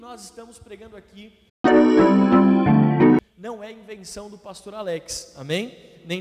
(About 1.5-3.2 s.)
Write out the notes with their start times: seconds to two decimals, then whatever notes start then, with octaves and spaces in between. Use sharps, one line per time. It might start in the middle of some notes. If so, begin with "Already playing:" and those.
1.64 B3 D#4 F#4 A4 D5
1.97 G3 C4 E4
2.32 G3 C4 F4
2.66 D3 F3 A3
3.00 G3 B3 D#4 F#4 A4